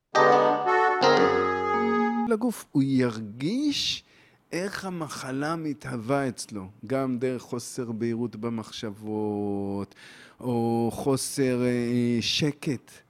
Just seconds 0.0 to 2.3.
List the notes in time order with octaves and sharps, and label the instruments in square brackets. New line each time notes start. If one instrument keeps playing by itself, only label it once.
[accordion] D3 G#3 B3 [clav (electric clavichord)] G4 D#5 [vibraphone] A5 A#5
[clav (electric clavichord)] D4 [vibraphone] F#5
[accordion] F#4 A4
[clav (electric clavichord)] G1 C4 A#4 [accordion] G#4
[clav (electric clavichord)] F#2
[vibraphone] A#3 G#5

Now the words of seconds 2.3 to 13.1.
לגוף, הוא ירגיש איך המחלה מתהווה אצלו, גם דרך חוסר בהירות במחשבות, או חוסר אה, שקט